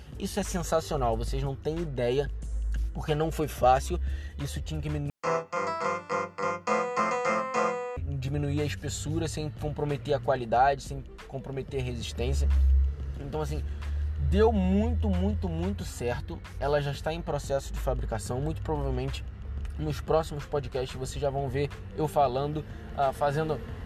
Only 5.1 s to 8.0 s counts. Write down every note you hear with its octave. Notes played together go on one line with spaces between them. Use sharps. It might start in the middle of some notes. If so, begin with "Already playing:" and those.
E2 C3 E3 D4
G2 F3
E4
G2 F3 D4
G2 F3
G2 F3
A2 F3 B3
A2 F3 C4
B3
A2 F3 C4
A2 F3 B3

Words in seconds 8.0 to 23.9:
diminuir a espessura sem comprometer a qualidade, sem comprometer a resistência. Então, assim, deu muito, muito, muito certo. Ela já está em processo de fabricação. Muito provavelmente nos próximos podcasts vocês já vão ver eu falando, uh, fazendo